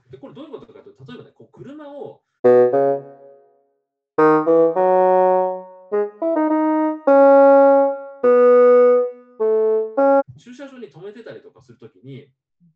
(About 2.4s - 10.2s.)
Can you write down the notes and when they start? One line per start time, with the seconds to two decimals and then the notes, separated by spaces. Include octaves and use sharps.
2.44 B2
2.73 C#3
4.18 D#3
4.46 E3
4.76 F#3
5.92 G#3
6.22 E4
6.36 D#4
6.50 D#4
7.08 C#4
8.24 B3
9.40 A3
9.98 C#4